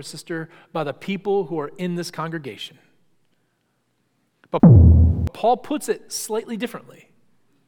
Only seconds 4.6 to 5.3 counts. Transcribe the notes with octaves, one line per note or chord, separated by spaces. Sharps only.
D#3
A2
E2